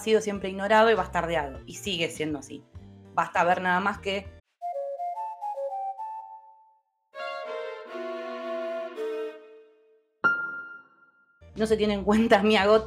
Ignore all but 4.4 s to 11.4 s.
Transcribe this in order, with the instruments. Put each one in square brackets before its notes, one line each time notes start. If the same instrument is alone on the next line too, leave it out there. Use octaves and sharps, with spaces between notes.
[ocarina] F5
C#5
F5
A5
G#5
C#5
G5
A5
[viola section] C#5 F5 [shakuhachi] D#5
[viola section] A4 A#4 C5
[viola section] B3 F4 F#4 [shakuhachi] E5
[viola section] D#4 [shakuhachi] A4
[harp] F6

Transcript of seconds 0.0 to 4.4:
sido siempre ignorado y bastardeado, y sigue siendo así. Basta ver nada más que